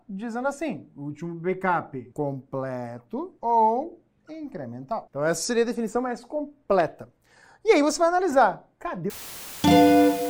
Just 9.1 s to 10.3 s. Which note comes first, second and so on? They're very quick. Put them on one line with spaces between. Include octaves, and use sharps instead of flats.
D4 F5 B4